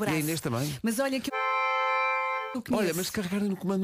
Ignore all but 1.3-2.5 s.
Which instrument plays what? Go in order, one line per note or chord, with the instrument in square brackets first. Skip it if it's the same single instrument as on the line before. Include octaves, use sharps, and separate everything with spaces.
[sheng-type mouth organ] A4 C5 G5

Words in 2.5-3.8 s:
eu conheço. olha, mas se carregarem no comando